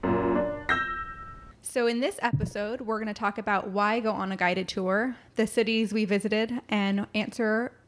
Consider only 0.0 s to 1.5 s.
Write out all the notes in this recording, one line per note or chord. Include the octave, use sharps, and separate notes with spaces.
F#2 A#2
D4
E6 G6 A#6